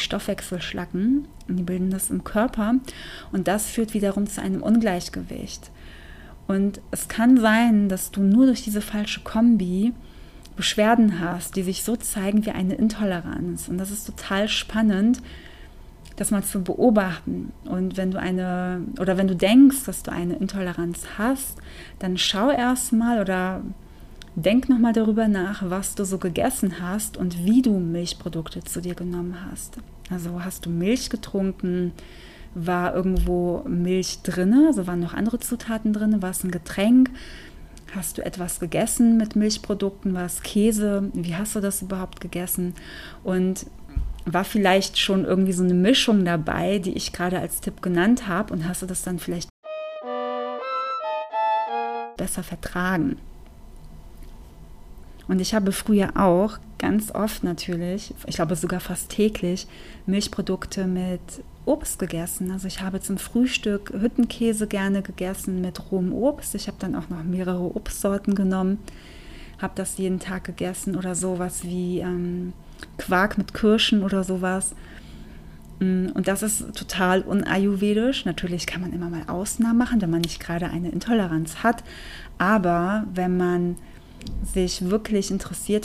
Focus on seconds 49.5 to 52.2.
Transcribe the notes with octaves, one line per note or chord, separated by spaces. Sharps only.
D#5
B3 D5
C5 E6
D#5 A5
E5 A5
A#3 G#5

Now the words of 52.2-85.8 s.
besser vertragen? Und ich habe früher auch ganz oft natürlich, ich glaube sogar fast täglich, Milchprodukte mit Obst gegessen. Also ich habe zum Frühstück Hüttenkäse gerne gegessen mit rohem Obst. Ich habe dann auch noch mehrere Obstsorten genommen habe das jeden Tag gegessen oder sowas wie ähm, Quark mit Kirschen oder sowas. Mm, und das ist total unayurvedisch. Natürlich kann man immer mal Ausnahmen machen, wenn man nicht gerade eine Intoleranz hat. Aber wenn man sich wirklich interessiert